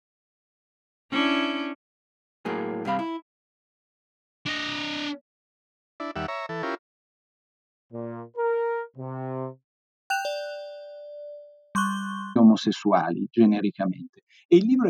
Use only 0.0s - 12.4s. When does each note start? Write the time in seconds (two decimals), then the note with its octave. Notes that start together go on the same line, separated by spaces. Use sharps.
1.11 C#4 D4 E4
2.45 A2 F#3 A#3 G#4
2.85 G2 C3 F5 B5
2.99 E4
4.46 D4 D#5
6.00 D4 E4
6.16 D#2 G3 E5 F#5
6.28 C#5 E5 A#5
6.49 E3 A4
6.63 C#4 E4 F4 G4 A#4
7.93 A#2
8.36 A#4
8.97 C3
10.10 G5 F#6 G6 E7 F7
10.25 D5
11.75 G3 C6 C#6 F#6 G7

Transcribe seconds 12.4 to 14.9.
omosessuali, genericamente. E il libro